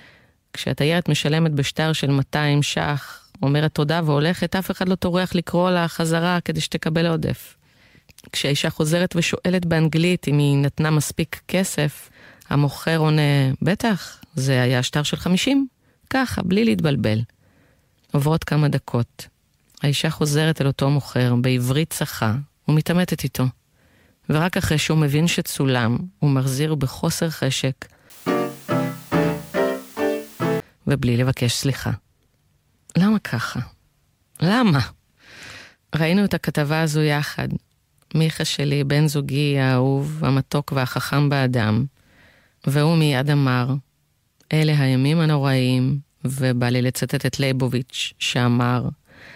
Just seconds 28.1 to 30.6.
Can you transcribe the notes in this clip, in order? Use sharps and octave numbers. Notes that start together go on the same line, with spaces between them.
C#3 F#3 A#3 D4
C3 E3 G3
E2 C#3 E3 A3 D4
G3 C4 E4 G4 A#4
A3 D4 G4
C3 E3 A3